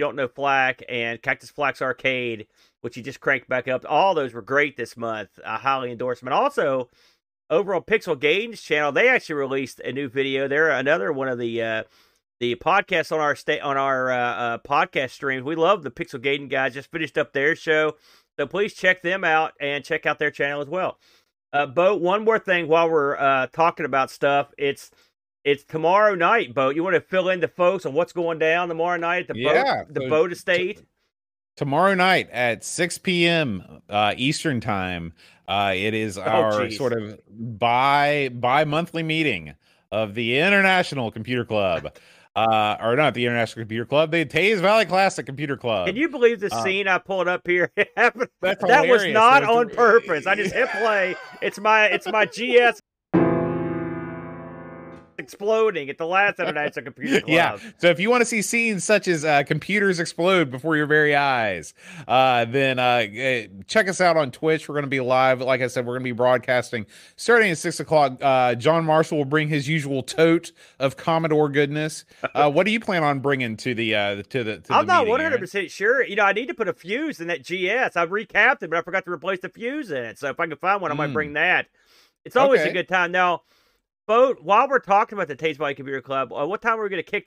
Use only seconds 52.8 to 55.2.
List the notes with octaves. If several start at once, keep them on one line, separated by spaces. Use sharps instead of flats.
E2 A2 C3 E3 F3